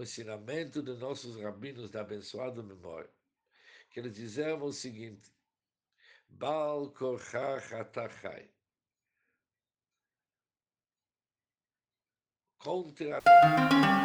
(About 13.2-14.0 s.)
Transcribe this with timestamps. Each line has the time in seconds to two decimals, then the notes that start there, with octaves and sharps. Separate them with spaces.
13.26 F5
13.42 D#3
13.57 C4
13.71 C#4
13.83 G3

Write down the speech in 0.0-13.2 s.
o ensinamento de nossos rabinos da abençoada memória, que eles diziam o seguinte, Baal Korchach Atachai, contra